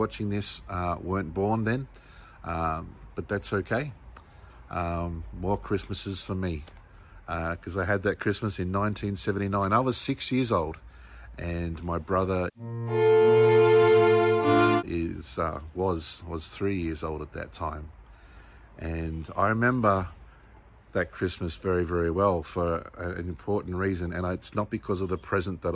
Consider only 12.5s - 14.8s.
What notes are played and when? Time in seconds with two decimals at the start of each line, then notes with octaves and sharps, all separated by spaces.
12.59 A#2
12.90 F4 A4
13.20 A#2
13.81 A2
14.41 A2 D4 F4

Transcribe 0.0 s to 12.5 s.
watching this uh, weren't born then, um, but that's okay. Um, more Christmases for me, because uh, I had that Christmas in 1979. I was six years old, and my brother